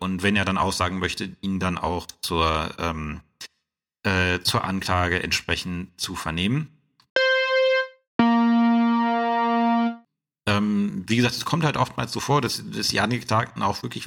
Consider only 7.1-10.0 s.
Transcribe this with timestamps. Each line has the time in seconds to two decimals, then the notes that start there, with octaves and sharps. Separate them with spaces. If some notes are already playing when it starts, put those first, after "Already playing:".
7.16 C5
8.19 A#3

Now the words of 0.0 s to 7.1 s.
Und wenn er dann aussagen möchte, ihn dann auch zur, ähm, äh, zur Anklage entsprechend zu vernehmen.